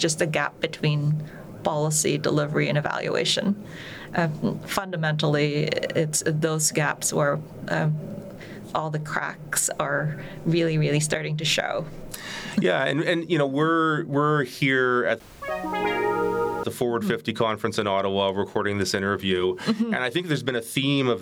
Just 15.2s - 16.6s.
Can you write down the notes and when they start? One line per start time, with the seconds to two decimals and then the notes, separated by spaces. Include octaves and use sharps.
15.42 C#5
15.48 F#3 D#5
15.64 D#4
15.72 G#4
15.80 A#2 A#4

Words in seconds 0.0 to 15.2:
just a gap between policy delivery and evaluation. Uh, fundamentally, it's those gaps where um, all the cracks are really, really starting to show. Yeah, and, and you know we're we're here at